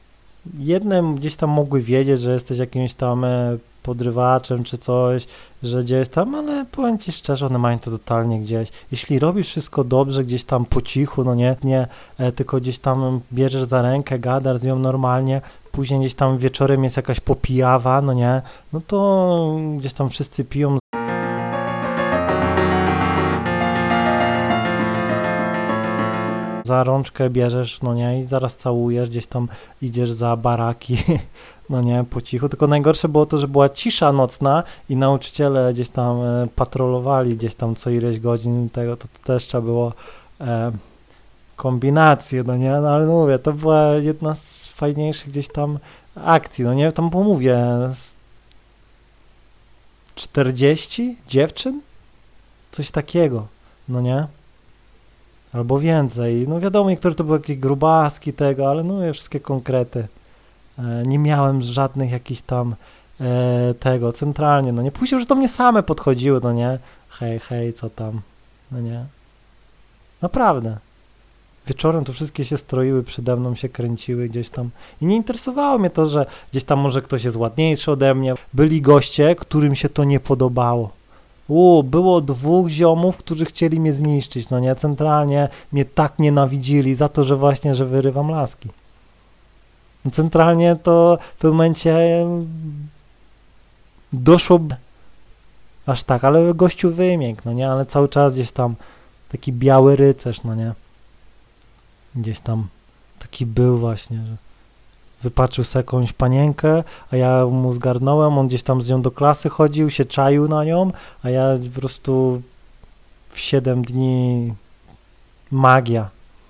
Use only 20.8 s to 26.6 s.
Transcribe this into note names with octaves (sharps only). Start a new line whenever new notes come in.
A#2 A#4
F3
A#2
F3
A#2 C#5
F3 C#5
A#2 C5
F3 C#5
F2 D#5
D#3 F#3
F2
D#3 F#3
F2 F#5
D#3 F#3
F2
D#3 F#3
A#2
F3
A#2 F5
F3
A#2 F5
F3 D#5
A#2 F5
F3
A2 F5
F3
A2
F3
A2 D#5
F3
A2
F3
A2 C#5
F3
A2
F3
A2
F3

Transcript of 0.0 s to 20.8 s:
jednym gdzieś tam mogły wiedzieć, że jesteś jakimś tam e, podrywaczem czy coś, że gdzieś tam, ale powiem Ci szczerze, one mają to totalnie gdzieś. Jeśli robisz wszystko dobrze, gdzieś tam po cichu, no nie, nie, e, tylko gdzieś tam bierzesz za rękę, gadasz z nią normalnie, później gdzieś tam wieczorem jest jakaś popijawa, no nie, no to gdzieś tam wszyscy piją